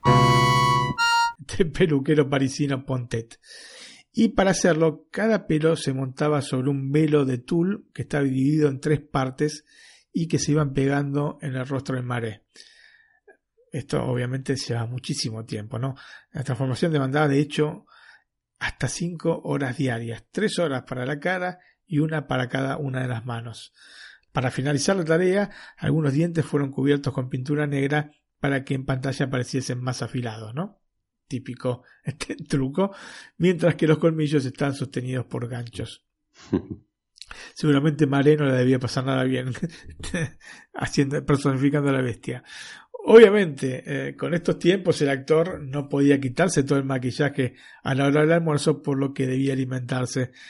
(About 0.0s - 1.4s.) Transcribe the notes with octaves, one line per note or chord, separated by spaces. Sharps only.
C#2 B2 F4 B5 C#6
A#5 F6